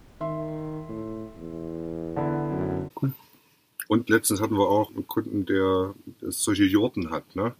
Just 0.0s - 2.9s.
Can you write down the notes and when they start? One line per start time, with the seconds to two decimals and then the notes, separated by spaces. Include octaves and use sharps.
0.21 D#3 E5 C6
0.89 A2
1.37 E2
2.16 D3 B3 E4
2.51 F#2